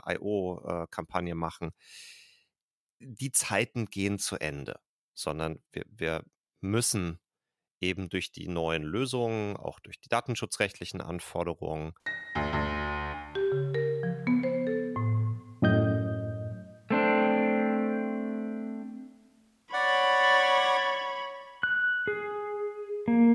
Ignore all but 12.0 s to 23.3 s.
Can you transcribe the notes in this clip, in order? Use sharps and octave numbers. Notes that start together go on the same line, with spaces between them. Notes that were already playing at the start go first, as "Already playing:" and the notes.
A#6
D2
D2
G4
C#3
A#4
F3
B3
C5
A4
A2
F#2 A2 D#5 G6
A3 C4 D4
C#5 D5 F#5 B5
F#6
G#4
A#3